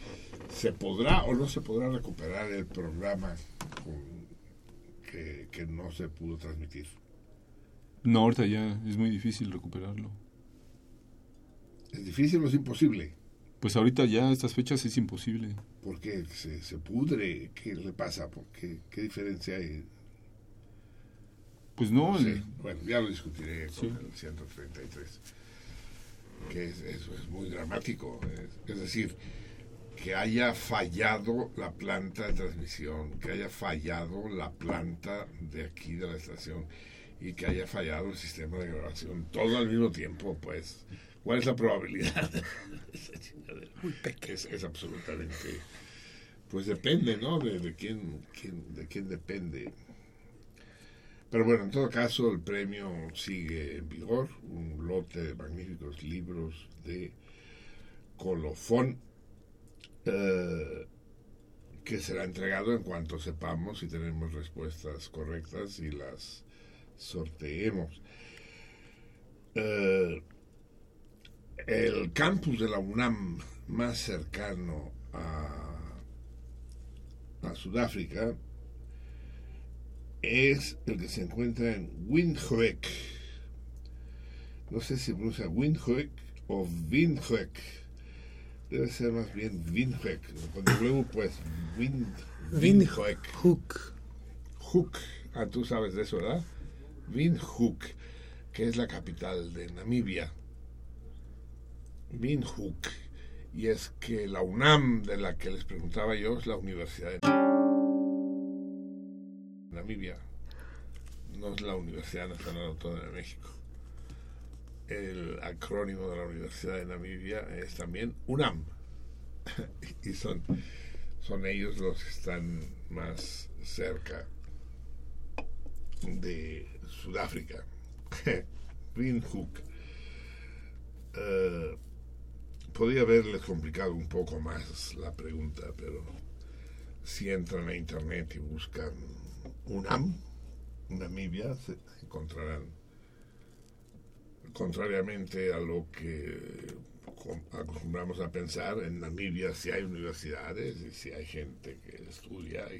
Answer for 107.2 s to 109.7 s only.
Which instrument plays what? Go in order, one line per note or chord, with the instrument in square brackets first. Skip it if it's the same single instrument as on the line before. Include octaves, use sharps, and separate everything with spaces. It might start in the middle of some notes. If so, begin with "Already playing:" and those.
[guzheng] G3 C#4 D4